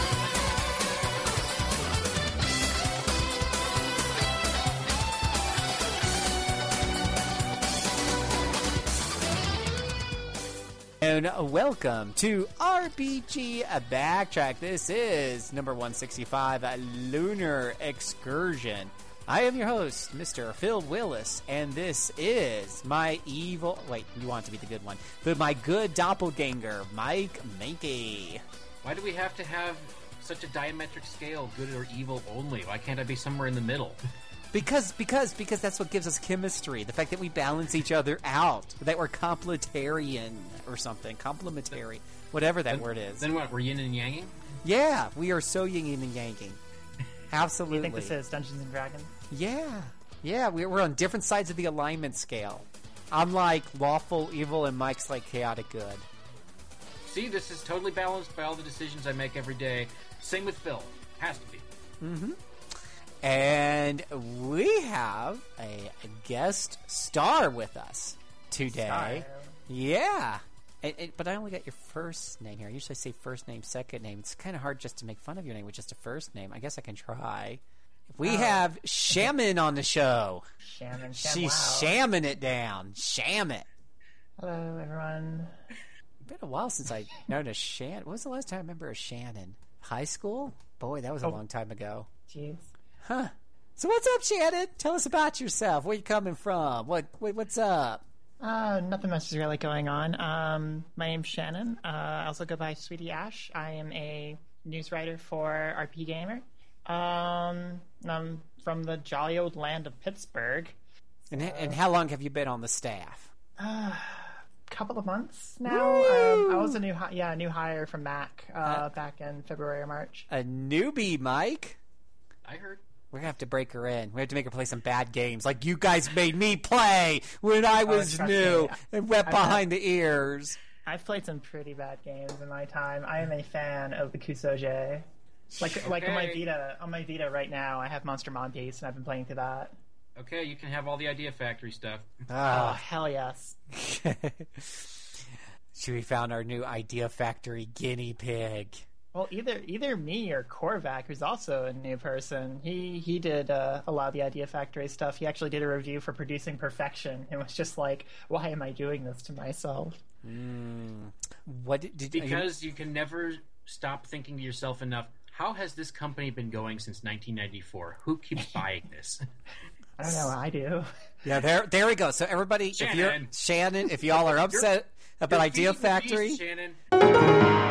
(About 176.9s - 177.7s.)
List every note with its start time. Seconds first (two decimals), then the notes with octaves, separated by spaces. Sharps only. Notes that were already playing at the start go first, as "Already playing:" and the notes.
176.92 F#4
177.01 A#1 G#4
177.14 A#4
177.21 D#3
177.28 G#4
177.41 G#2